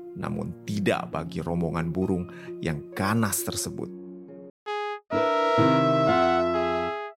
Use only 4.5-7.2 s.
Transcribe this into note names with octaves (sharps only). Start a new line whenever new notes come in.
G#4
D4 E4 A#4 B4 E5
C3 D#3 E4
F2 F4 F#5
G#4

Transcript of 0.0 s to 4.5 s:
namun tidak bagi rombongan burung yang ganas tersebut.